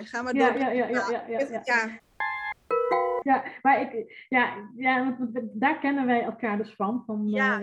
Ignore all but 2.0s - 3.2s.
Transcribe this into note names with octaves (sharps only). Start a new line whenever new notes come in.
G#5 A5 C6
A#4 B4
F#4 F5 G5